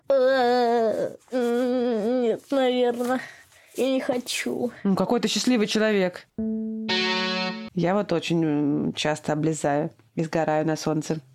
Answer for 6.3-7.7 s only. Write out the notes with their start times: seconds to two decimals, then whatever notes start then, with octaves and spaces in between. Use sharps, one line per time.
6.38 A3
6.90 F#3